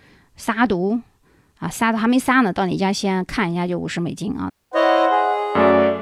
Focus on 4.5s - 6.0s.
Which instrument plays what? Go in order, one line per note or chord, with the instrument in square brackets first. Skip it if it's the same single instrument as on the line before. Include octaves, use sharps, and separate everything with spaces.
[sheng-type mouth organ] E4 C#5 D#5 [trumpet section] C5 F#5
[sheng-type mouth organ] G#4
[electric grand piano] F#2 A3 E5 [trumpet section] F#4 D5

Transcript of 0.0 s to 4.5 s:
杀毒。啊，杀的还没杀呢，到你家先看一下就五十美金啊。